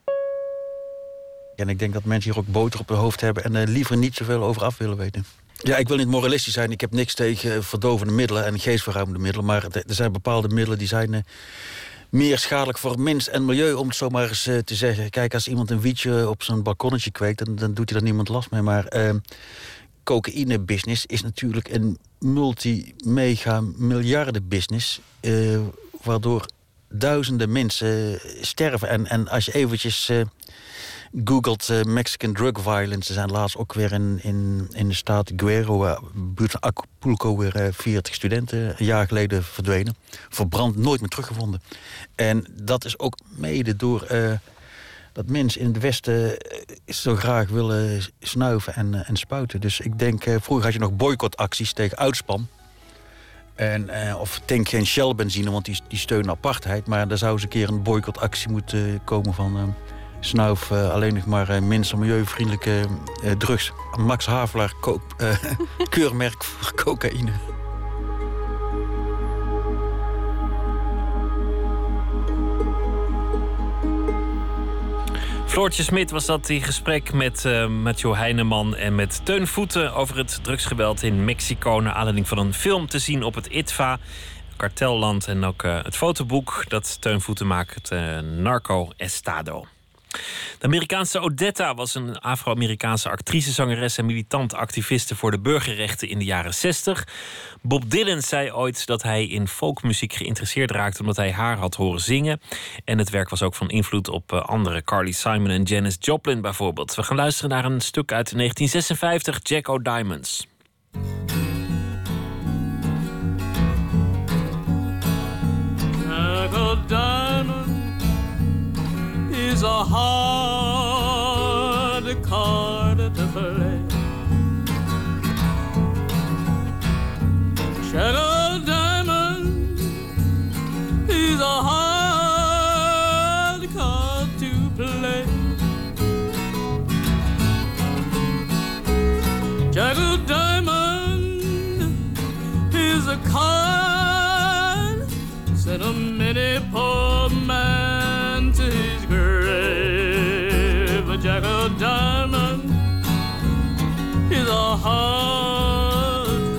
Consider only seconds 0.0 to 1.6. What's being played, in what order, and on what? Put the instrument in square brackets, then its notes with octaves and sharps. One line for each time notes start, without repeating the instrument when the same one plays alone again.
[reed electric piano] C#5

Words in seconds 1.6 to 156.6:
En ik denk dat mensen hier ook boter op hun hoofd hebben... en eh, liever niet zoveel over af willen weten. Ja, ik wil niet moralistisch zijn. Ik heb niks tegen verdovende middelen en geestverruimende middelen. Maar er zijn bepaalde middelen die zijn... eh, meer schadelijk voor mens en milieu, om het zo maar eens eh, te zeggen. Kijk, als iemand een wietje op zijn balkonnetje kweekt, dan, dan doet hij daar niemand last mee. Maar uh, cocaïne-business is natuurlijk een multi-mega-miljarden-business, uh, waardoor duizenden mensen sterven. En, en als je eventjes uh, googelt uh, Mexican drug violence, er zijn laatst ook weer in, in, in de staat Guerrero, buurt van Acapulco, weer uh, 40 studenten een jaar geleden verdwenen. Verbrand, nooit meer teruggevonden. En dat is ook mede door dat mensen in het Westen zo graag willen snuiven en, en spuiten. Dus ik denk, vroeger had je nog boycottacties tegen uitspan. En, uh, of tank geen Shell benzine, want die, die steunen apartheid. Maar daar zou eens een keer een boycottactie moeten komen van... Uh, snuif alleen nog maar uh, minst milieuvriendelijke drugs. Max Havelaar koop, keurmerk voor cocaïne. Floortje Smit was dat in gesprek met uh, Mathieu Heineman en met Teun Voeten over het drugsgeweld in Mexico. Naar aanleiding van een film te zien op het ITVA, Kartelland. En ook uh, het fotoboek dat Teun Voeten maakt, uh, Narco Estado. De Amerikaanse Odetta was een Afro-Amerikaanse actrice, zangeres en militant activiste voor de burgerrechten in de jaren 60. Bob Dylan zei ooit dat hij in folkmuziek geïnteresseerd raakte omdat hij haar had horen zingen. En het werk was ook van invloed op andere, Carly Simon en Janis Joplin bijvoorbeeld. We gaan luisteren naar een stuk uit 1956, Jack O'Diamonds. Is a hard card to play. Shadow Diamond is a hard card to play. Shadow Diamond is a card sent a many poor man grave. A diamond is a hard